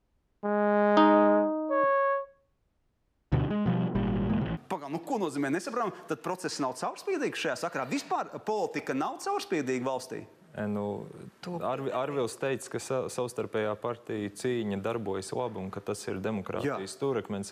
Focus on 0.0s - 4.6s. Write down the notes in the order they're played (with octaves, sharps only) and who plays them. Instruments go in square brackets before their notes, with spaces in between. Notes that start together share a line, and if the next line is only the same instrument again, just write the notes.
[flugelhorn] G#3
[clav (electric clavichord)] D#4
[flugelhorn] C#5
[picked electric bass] D2 G2 B2 D3
G#3
B2 F3 G3
G#1 A#2 G3
D1 A1 G#3 A#3
A1 C3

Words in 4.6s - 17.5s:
Pagā, nu, ko nozīmē nesapratām? Tad process nav caurspīdīgs šajā sakarā. Vispār politika nav caurspīdīga valstī. Nu, Arvi, Arvils teica, ka sa, savstarpējā partija cīņa darbojas labi un ka tas ir demokrātijas stūrakmens.